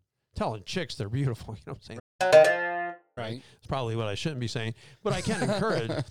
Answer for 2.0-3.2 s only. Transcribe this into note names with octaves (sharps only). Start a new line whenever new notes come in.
F#3
D#3
F3